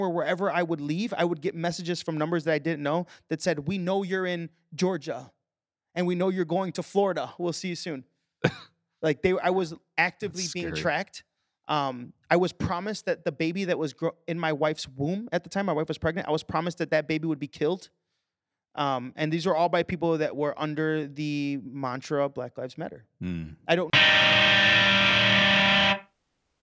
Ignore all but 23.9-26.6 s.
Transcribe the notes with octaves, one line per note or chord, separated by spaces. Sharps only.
G3 D#4